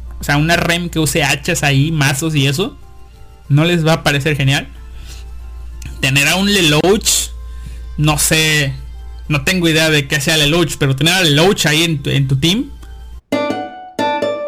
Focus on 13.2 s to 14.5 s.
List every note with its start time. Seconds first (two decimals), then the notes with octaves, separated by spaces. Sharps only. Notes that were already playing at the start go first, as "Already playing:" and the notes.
13.32 D4
13.50 F#5
13.99 D4
14.22 D5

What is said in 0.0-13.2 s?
O sea, una REM que use hachas ahí, mazos y eso. ¿No les va a parecer genial? Tener a un Lelouch. No sé no tengo idea de qué sea Lelouch, pero tener a Lelouch ahí en tu, team.